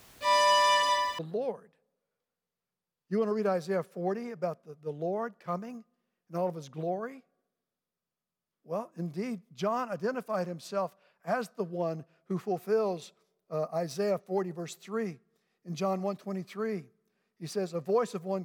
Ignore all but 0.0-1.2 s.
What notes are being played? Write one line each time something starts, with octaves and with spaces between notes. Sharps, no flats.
D5 B5